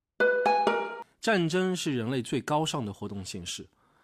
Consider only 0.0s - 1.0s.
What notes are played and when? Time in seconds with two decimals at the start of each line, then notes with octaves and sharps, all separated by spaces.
0.20 B4
0.46 G#5
0.67 A#4